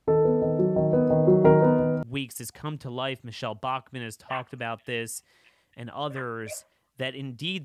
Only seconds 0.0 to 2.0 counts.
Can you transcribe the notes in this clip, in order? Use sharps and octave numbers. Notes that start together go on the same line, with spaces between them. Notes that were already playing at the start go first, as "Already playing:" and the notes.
D#3 A4
B3
D#3
F#3
D#3
B3
D#3
F#3
D#3 A#4
B3
D#3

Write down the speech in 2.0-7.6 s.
weeks, it's come to life. Michele Bachmann has talked about this, and others that indeed